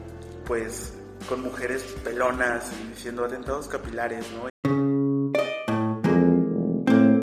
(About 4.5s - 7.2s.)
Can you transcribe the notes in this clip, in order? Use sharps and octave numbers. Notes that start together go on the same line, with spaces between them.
C#3
D5 D#5
A2
F2 E3 G#3 A#3
F1
A2 A#3 C4